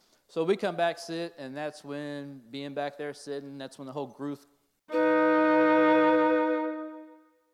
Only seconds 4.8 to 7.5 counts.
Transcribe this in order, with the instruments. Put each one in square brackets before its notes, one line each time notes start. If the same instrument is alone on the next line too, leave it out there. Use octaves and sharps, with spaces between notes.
[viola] D#4 [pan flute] B4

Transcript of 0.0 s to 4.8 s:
So we come back, sit, and that's when being back there sitting, that's when the whole growth,